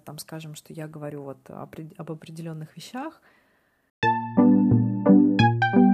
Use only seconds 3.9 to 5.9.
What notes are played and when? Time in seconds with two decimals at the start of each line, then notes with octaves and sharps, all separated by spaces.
4.03 A#2 A5
4.37 G3 B3 D4
4.71 A#2
5.06 G3 B3 D4
5.39 A#2 G#5
5.62 G5
5.73 G3 B3